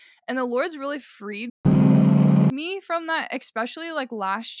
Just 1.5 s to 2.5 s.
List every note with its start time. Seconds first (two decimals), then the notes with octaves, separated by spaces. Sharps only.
1.65 D3 F#3 G#3 C4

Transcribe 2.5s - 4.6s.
me from that especially like last